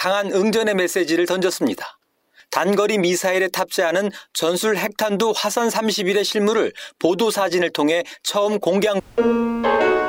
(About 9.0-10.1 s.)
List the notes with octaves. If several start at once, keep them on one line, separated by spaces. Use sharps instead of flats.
A#3
G#4 A4 C5 C#5
D#4 F#4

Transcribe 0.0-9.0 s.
강한 응전의 메시지를 던졌습니다. 단거리 미사일에 탑재하는 전술 핵탄두 화산 31의 실물을 보도 사진을 통해 처음 공개한